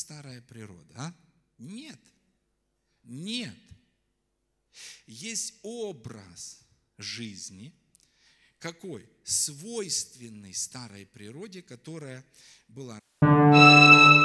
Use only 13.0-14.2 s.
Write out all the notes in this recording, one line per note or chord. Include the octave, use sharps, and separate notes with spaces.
D3
E6